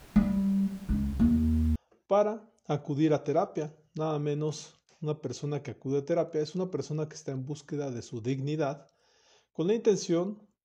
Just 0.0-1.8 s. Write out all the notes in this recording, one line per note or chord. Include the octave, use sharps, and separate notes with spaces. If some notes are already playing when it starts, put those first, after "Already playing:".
G3
C#2
D#2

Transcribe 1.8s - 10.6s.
para acudir a terapia, nada menos una persona que acude a terapia es una persona que está en búsqueda de su dignidad con la intención